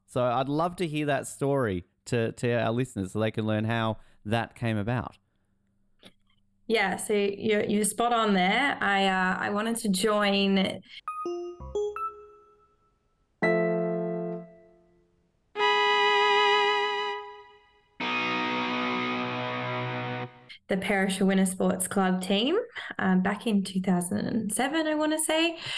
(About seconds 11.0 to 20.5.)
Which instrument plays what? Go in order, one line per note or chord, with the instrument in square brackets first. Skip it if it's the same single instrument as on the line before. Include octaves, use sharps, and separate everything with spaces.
[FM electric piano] D#6
F4
C2
G#4
E6
[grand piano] F3 A3 E5 B6
[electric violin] G#4 B5
[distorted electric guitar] B2 D#4